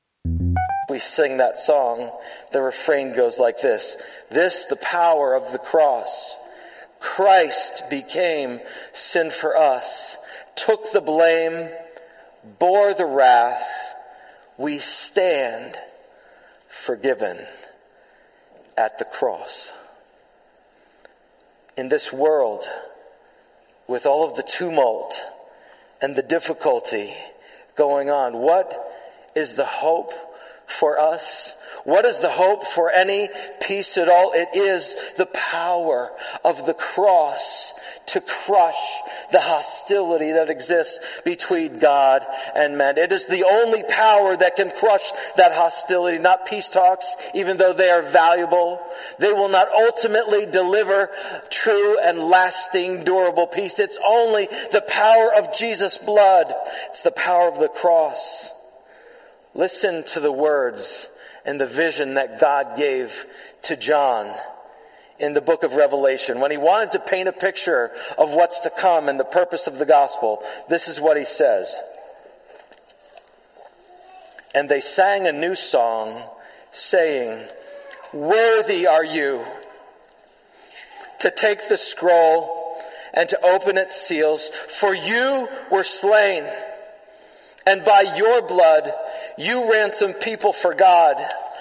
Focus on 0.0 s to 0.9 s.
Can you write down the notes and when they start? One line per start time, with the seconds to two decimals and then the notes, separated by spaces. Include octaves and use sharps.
0.25 E2
0.40 F2
0.56 F#5
0.69 G5